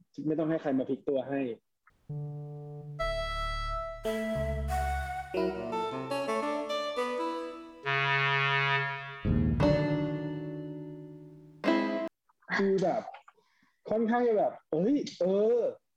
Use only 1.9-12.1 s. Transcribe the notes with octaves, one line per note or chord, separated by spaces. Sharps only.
D3
D1 E5
A3 E5
C#2
F#5
F#3 E4 A#4
A#2
A4
C3
C#4
A3
D4
D5
B3
E4
C#3
A#1 D#2 G#2
D3 D#3 F#3 D4
G#3 C4 E4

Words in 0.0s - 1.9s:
ไม่ต้องให้ใครมาพลิกตัวให้